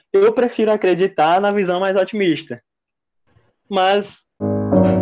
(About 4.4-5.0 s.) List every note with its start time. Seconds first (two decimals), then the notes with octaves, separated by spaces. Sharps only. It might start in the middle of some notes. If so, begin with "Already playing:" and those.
Already playing: G#1 G#2 G#3
4.71 G#1 F#2 F#3 C#4